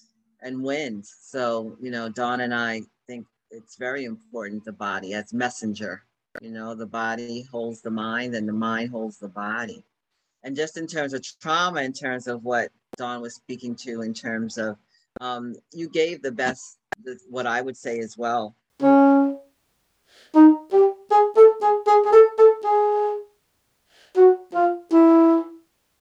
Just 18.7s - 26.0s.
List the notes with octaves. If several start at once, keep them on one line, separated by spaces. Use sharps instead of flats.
C#4
D#4
G4
G#4
A4
G#4
G#4
G#4
A4
A4
G#4
F#4
F4
E4